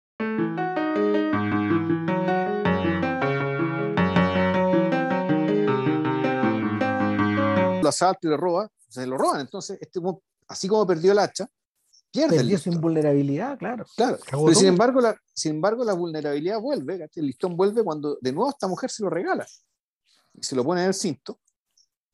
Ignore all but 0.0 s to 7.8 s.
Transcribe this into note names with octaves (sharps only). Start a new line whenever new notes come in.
A3
E3
F#4
D#4
G#3
D#4
G#2
G#2
E3
E3
F#3
F#4
G#3
F#2
E3
C4
C#3
C#3
E3
G#3
F#2
F#2
F#3
F#3
E3
C4
F#3
D#3
G#3
C3
D#3
C3
C4
A2
G#2
C4
G#2
G#2
C#4
F#3